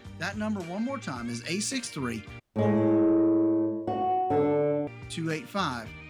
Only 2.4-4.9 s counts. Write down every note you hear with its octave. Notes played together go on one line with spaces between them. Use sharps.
A2 G#3
F#4
D3 D4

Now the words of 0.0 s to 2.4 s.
That number, one more time, is 863